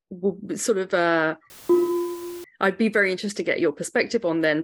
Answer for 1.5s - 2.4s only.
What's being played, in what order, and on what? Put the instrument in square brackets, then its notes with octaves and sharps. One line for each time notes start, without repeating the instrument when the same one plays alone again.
[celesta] F4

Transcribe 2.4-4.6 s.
I'd be very interested to get your perspective on then.